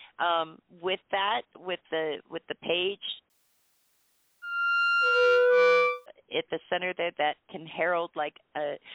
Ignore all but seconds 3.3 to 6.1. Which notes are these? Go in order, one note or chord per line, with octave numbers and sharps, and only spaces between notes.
F6
B4
D6